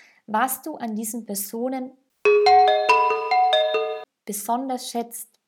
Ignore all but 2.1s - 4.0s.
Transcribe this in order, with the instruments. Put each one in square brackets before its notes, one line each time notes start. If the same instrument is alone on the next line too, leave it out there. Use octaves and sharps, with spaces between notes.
[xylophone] G#4
F#5
D#5
A4 B5
A4
F#5
D#5
A4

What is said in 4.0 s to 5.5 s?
besonders schätzt